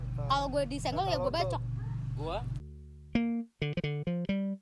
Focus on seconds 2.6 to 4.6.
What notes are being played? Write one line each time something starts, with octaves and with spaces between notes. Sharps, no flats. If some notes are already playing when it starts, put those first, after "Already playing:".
Already playing: D2 D3
A#3
D3
F3
D3
F3
G3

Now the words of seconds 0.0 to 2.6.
Kalau gue disenggol ya gue bacok. Gua